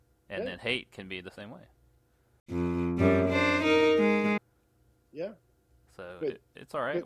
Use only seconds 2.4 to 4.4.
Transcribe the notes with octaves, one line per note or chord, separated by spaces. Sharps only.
F2
F#2 G3
D4 C5
D#4 A#4
G#3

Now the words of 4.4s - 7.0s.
Yeah, so it, it's all right.